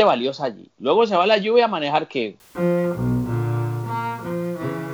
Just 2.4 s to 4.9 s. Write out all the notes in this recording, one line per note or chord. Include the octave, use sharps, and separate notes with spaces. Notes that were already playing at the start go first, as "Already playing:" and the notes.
F3
B1
A#2 D3
A#3
F3
C#3 E3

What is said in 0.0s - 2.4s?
valiosa allí. Luego se va a la lluvia a manejar que